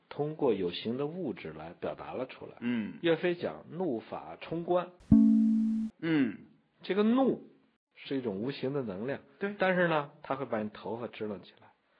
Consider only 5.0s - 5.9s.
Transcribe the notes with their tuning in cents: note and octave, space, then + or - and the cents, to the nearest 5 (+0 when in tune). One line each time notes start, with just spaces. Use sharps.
A3 +5 C#4 +0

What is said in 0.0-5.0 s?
通过有形的物质来表达了出来。嗯，岳飞讲怒发冲冠。